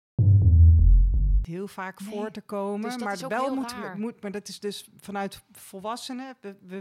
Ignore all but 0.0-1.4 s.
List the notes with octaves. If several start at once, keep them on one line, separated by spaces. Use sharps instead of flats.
G2
E2
F1
G1